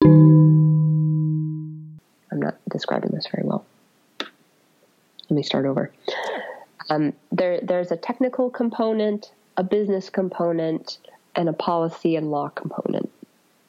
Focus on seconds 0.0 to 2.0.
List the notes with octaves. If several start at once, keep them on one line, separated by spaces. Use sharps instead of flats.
D#3 D#4